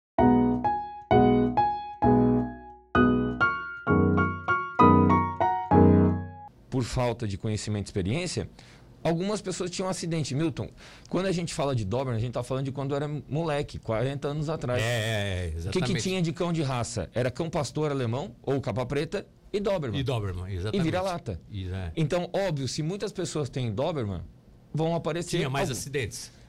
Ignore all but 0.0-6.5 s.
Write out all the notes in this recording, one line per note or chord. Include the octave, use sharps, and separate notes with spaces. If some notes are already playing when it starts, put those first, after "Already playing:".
B1 B2 G#3 B3 F#5 A#5
G#5
B1 B2 G#3 B3 F#5
G#5
B1 B2 G#3 B3 G#5
B1 B2 G#3 B3 D#6 F#6
C#6 F6
F#2 D#3 G#3 B3 C#6 F6
C#6 F6
C#6 F6
F#2 D#3 G#3 B3 B5 D#6
A#5 C#6
F#5 A#5
F#2 D#3 G#3 B3 G#5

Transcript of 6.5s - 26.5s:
por falta de conhecimento e experiência, Algumas pessoas tinham um acidente. Milton, quando a gente fala de Doberman, a gente está falando de quando era moleque, 40 anos atrás. É, é exatamente. O que, que tinha de cão de raça? Era cão pastor alemão, ou capa preta, e Doberman. E Doberman, exatamente. E vira-lata. É. Então, óbvio, se muitas pessoas têm Doberman, vão aparecer. Tinha mais algum... acidentes.